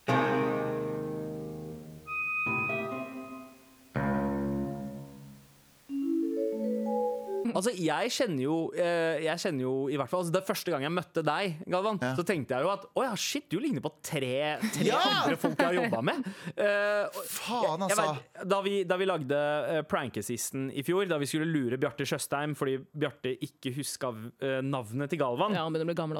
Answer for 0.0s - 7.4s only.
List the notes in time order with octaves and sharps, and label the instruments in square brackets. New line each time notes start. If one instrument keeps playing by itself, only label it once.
[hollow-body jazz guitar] D#2 C3 D#3 G#3
[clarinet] D#6
[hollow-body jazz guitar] A2 C3
G4 E5
C4
[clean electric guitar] C#2
[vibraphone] C#4
E4
A4
C#5
A3
B4
G#5
C#5
G4